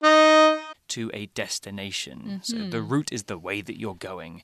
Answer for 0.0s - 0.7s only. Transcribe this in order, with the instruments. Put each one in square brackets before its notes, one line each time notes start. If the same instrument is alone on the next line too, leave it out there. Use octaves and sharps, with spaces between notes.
[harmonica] D#4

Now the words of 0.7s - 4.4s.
to a destination. So the route is the way that you're going.